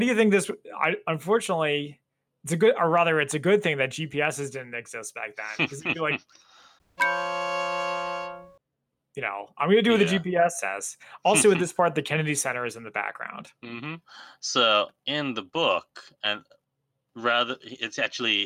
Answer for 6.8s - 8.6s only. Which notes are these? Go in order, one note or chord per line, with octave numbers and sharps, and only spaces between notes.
F3 C#5 B5 G6 C#7